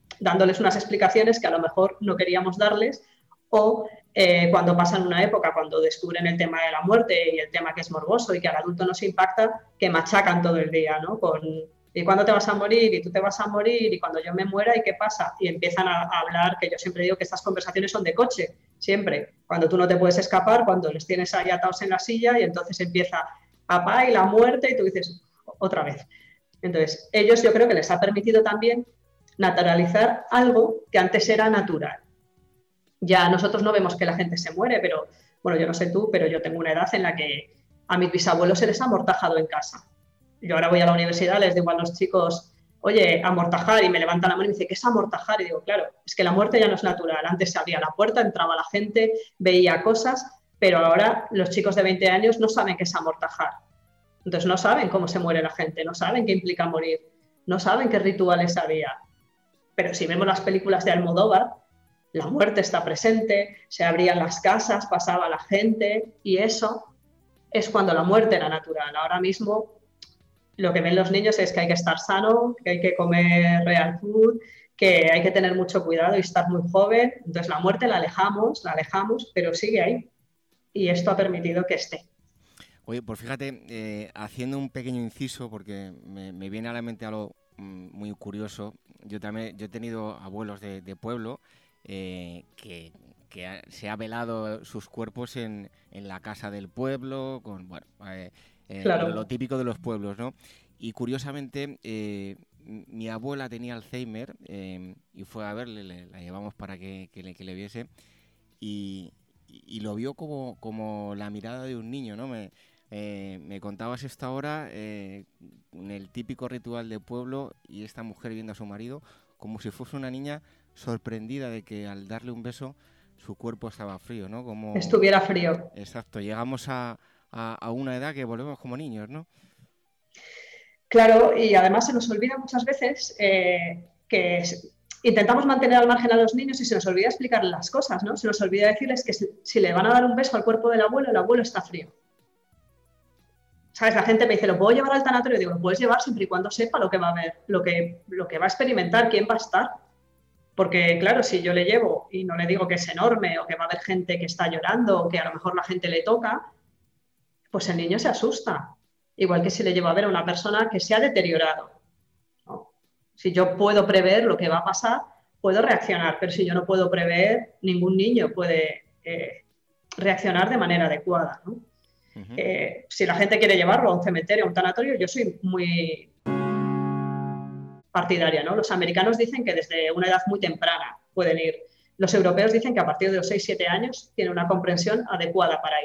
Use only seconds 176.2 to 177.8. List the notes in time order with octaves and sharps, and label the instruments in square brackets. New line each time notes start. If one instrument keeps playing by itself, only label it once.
[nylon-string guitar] C#3 G#3 F#4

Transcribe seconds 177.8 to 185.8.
partidaria. ¿no? Los americanos dicen que desde una edad muy temprana pueden ir. Los europeos dicen que a partir de los 6-7 años tienen una comprensión adecuada para